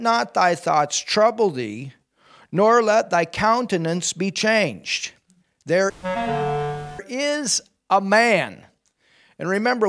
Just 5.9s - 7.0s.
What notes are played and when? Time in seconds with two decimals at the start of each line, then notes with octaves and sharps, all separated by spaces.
6.04 F#3
6.16 A#3
6.28 D3